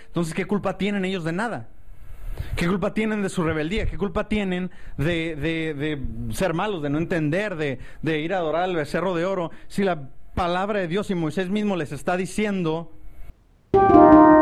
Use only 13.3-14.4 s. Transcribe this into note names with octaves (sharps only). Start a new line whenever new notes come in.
G4
F4
D#4
D#4